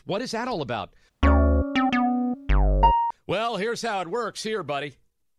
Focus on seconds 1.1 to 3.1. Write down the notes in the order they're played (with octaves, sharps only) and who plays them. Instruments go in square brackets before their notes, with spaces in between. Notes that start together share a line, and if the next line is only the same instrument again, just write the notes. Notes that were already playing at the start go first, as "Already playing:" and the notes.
[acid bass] D2 [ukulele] C#4 D5
[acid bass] C4
B3
G1
[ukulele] A#5